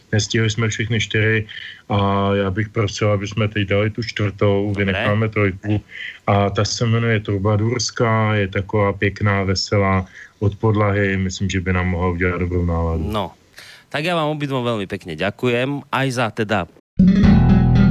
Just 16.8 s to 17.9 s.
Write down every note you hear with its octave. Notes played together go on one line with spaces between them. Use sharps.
F#3
G3
G#3
E1 E2 B2 G3 A3
F#3 G#3
F3 G3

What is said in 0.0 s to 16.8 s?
Nestihli jsme všechny čtyři a já bych prosil, aby jsme teď dali tu čtvrtou, vynecháme trojku. A ta se jmenuje Trubadurská, je taková pěkná, veselá od podlahy. Myslím, že by nám mohla udělat dobrou náladu. No, tak já vám obidvom veľmi pekne ďakujem, aj za teda